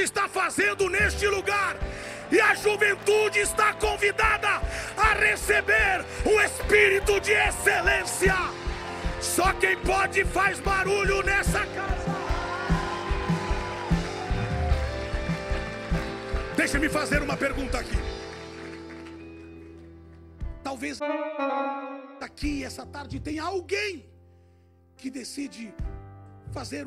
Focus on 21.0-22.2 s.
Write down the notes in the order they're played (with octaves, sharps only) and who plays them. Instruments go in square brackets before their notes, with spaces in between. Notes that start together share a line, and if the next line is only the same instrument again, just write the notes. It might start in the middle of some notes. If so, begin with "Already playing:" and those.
[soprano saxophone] D4
D#4
C#4
C4
C#4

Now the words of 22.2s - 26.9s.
aqui essa tarde tenha alguém que decide fazer